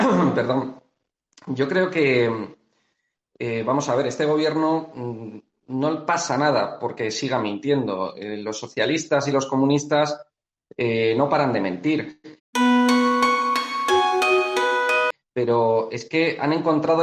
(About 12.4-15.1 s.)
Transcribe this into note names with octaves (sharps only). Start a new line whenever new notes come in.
B3 B4
C#6
C#6
C#6
F#4 G#5
D#5
B4
D#5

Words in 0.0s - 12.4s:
perdón, yo creo que, eh, vamos a ver, este gobierno mm, no pasa nada porque siga mintiendo. Eh, los socialistas y los comunistas eh, no paran de mentir,